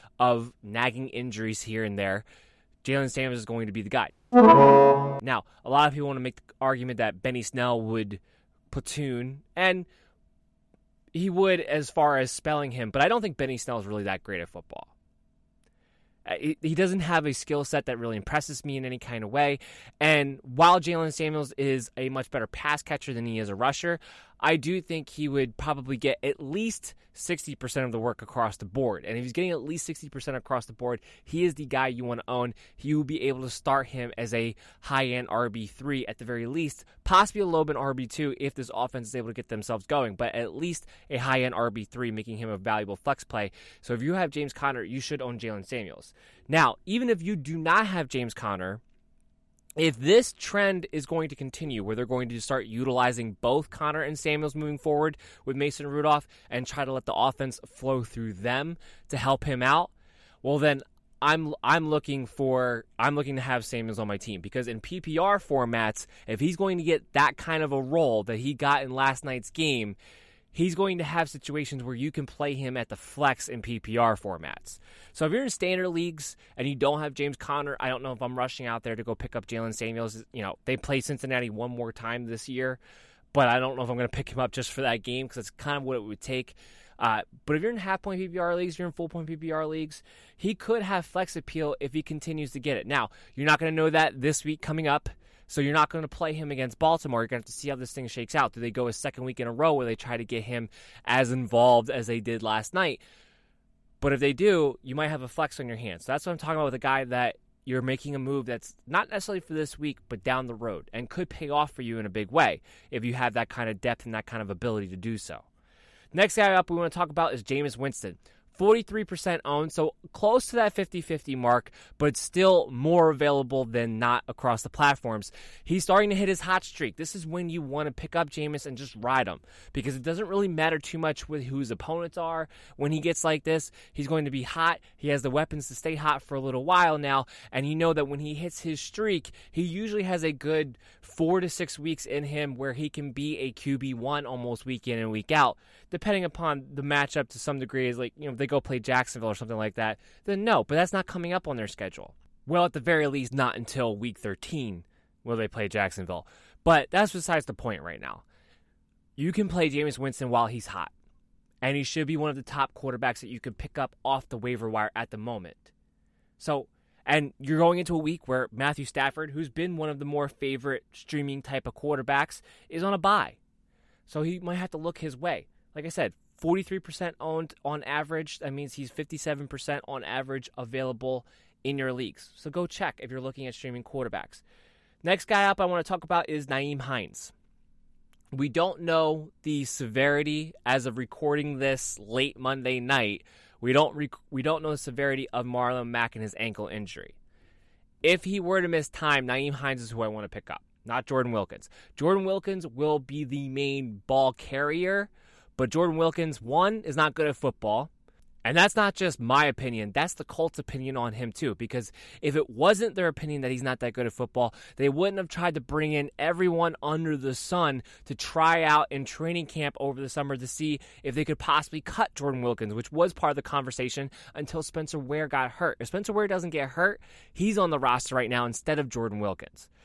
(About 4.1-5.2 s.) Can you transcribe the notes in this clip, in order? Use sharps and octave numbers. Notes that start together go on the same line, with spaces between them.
B3
A3
E4
C#3